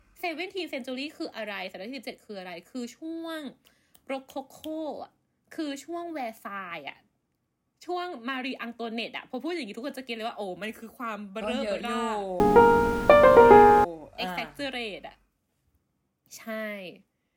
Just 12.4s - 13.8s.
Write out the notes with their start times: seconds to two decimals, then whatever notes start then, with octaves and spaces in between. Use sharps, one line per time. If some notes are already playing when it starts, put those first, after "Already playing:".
Already playing: D3 G3 A#3 G#4
12.56 A#4
13.10 D5
13.23 C5
13.37 A#4
13.51 G#4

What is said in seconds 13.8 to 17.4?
exaggerate อะ ใช่